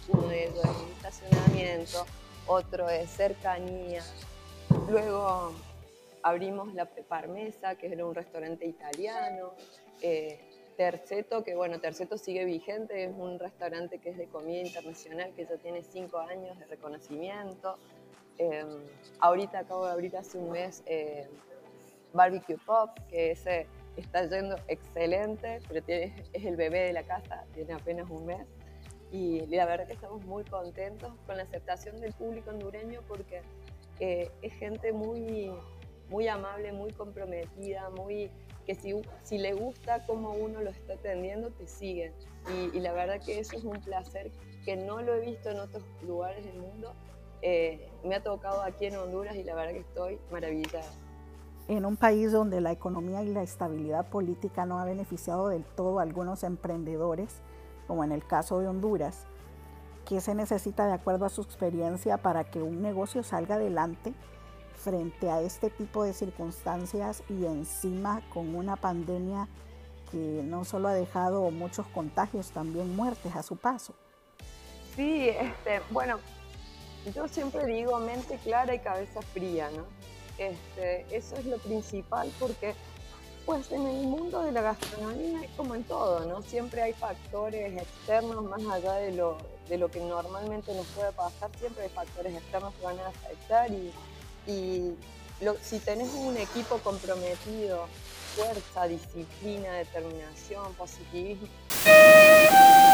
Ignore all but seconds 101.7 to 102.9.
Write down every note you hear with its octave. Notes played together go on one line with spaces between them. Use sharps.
D#5
G5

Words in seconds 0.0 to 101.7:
Uno de ellos es el estacionamiento, otro es cercanía. Luego abrimos la Parmesa, que era un restaurante italiano. Eh, Terceto, que bueno, Terceto sigue vigente, es un restaurante que es de comida internacional, que ya tiene cinco años de reconocimiento. Em, ahorita acabo de abrir hace un mes eh, Barbecue Pop, que ese está yendo excelente, pero tiene, es el bebé de la casa, tiene apenas un mes. Y la verdad que estamos muy contentos con la aceptación del público hondureño porque eh, es gente muy, muy amable, muy comprometida, muy que si, si le gusta cómo uno lo está atendiendo, te siguen. Y, la verdad que eso es un placer que no lo he visto en otros lugares del mundo. Eh, me ha tocado aquí en Honduras y la verdad que estoy maravillada. En un país donde la economía y la estabilidad política no ha beneficiado del todo a algunos emprendedores, como en el caso de Honduras, ¿qué se necesita de acuerdo a su experiencia para que un negocio salga adelante frente a este tipo de circunstancias y encima con una pandemia que no solo ha dejado muchos contagios, también muertes a su paso. Sí, este, bueno, yo siempre digo mente clara y cabeza fría, ¿no? Este, eso es lo principal porque pues en el mundo de la gastronomía como en todo, ¿no? Siempre hay factores externos más allá de lo, de lo que normalmente nos puede pasar, siempre hay factores externos que van a afectar y, y si tenés un equipo comprometido, fuerza, disciplina, determinación, positivismo,